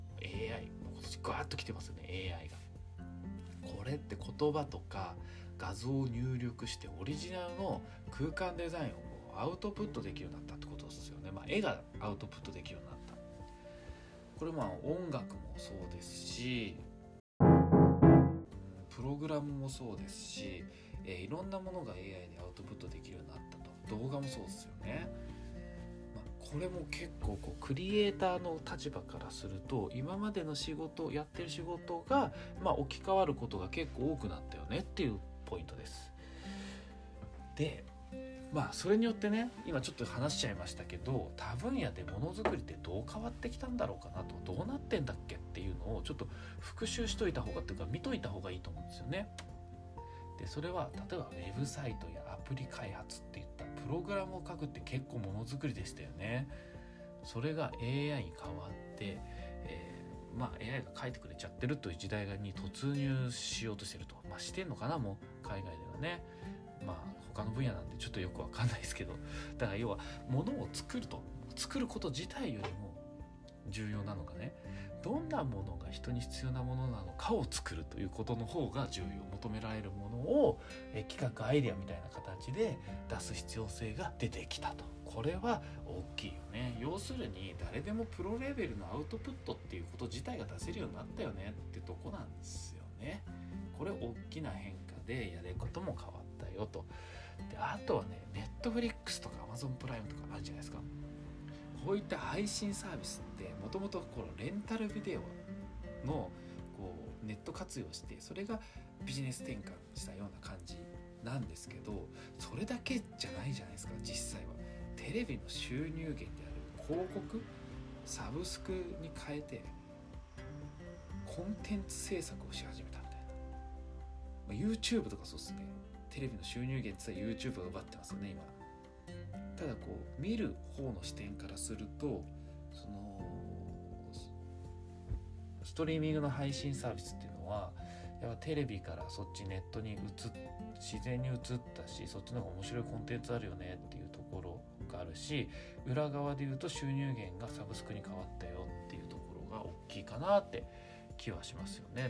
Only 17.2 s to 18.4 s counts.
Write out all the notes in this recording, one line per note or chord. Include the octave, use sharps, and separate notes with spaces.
F#1 F2 C#3 E3
F#1 F2 C#3 E3
F#1 F2 C#3 E3 E4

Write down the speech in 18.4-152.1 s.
プログラムもそうですし、えー、いろんなものが AI でアウトプットできるようになったと動画もそうですよね。これも結構こうクリエイターの立場からすると今までの仕事やってる仕事が、まあ、置き換わることが結構多くなったよねっていうポイントです。でまあそれによってね今ちょっと話しちゃいましたけど他分野でものづくりってどう変わってきたんだろうかなとどうなってんだっけっていうのをちょっと復習しといた方がっていうか見といた方がいいと思うんですよね。でそれは例えばウェブサイトやアプリ開発っていったプログラムを書くって結構ものづくりでしたよね。それが AI に変わって、えー、まあ AI が書いてくれちゃってるという時代に突入しようとしてると、まあ、してんのかなもう海外ではね。まあ他の分野なんでちょっとよくわかんないですけどだから要は物を作ると作ること自体よりも重要なのがね。どんなものが人に必要なものなのかを作るということの方が重要。求められるものをえ企画アイデアみたいな形で出す必要性が出てきたと。これは大きいよね。要するに誰でもプロレベルのアウトプットっていうこと自体が出せるようになったよねってとこなんですよね。これ大きな変化でやれることも変わったよと。であとはねネットフリックスとかアマゾンプライムとかあるじゃないですか。こういった配信サービスってもともとこのレンタルビデオのこうネット活用してそれがビジネス転換したような感じなんですけどそれだけじゃないじゃないですか実際は。テレビの収入源である広告サブスクに変えてコンテンツ制作をし始めたみたいな、ま あ、YouTube とかそうっすね。テレビの収入源って言ったら YouTube が奪ってますよね今。ただこう見る方の視点からするとそのストリーミングの配信サービスっていうのはやっぱテレビからそっちネットに移っ自然に移ったしそっちの方が面白いコンテンツあるよねっていうところがあるし裏側で言うと収入源がサブスクに変わったよっていうところが大きいかなって気はしますよね。